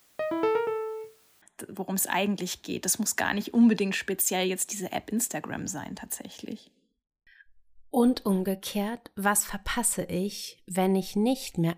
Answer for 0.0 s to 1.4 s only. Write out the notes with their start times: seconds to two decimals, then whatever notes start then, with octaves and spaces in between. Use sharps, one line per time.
0.19 D#5
0.31 E4
0.43 A4
0.55 A#4
0.67 A4